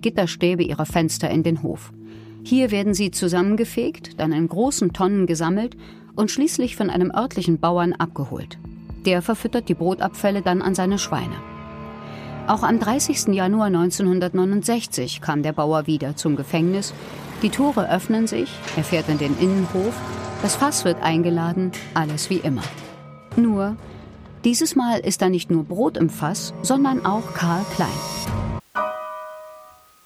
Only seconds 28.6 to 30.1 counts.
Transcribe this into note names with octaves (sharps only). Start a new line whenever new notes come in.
D#5 F#5 B5 D6 D#6 F#6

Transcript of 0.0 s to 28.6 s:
Gitterstäbe ihrer Fenster in den Hof. Hier werden sie zusammengefegt, dann in großen Tonnen gesammelt und schließlich von einem örtlichen Bauern abgeholt. Der verfüttert die Brotabfälle dann an seine Schweine. Auch am 30. Januar 1969 kam der Bauer wieder zum Gefängnis. Die Tore öffnen sich, er fährt in den Innenhof, das Fass wird eingeladen, alles wie immer. Nur, dieses Mal ist da nicht nur Brot im Fass, sondern auch Karl Klein.